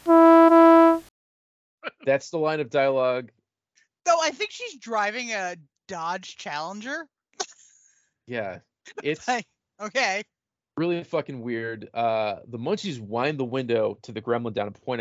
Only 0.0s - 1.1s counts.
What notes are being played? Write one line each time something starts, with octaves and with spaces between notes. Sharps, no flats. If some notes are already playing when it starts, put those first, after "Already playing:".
E4
E4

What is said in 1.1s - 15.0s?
that's the line of dialogue Though I think she's driving a Dodge Challenger. yeah it's okay. really fucking weird uh the munchies wind the window to the gremlin down and point